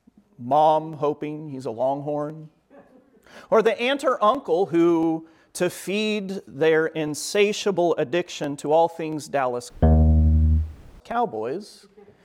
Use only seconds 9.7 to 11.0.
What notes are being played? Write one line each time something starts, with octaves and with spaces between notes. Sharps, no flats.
D#2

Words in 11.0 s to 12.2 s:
Cowboys,